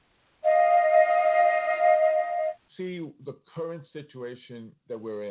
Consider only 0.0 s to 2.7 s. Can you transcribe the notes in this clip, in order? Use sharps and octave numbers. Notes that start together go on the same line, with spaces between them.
D#5 F5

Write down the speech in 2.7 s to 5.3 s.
see the current situation that we're